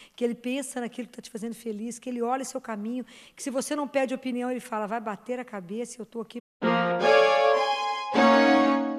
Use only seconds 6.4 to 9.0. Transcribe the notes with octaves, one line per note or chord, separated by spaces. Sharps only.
F3 A#3
A4 C#5 D5 F5 G#5
G#5 C6
A#3 C#4 D#4 C#5 F#5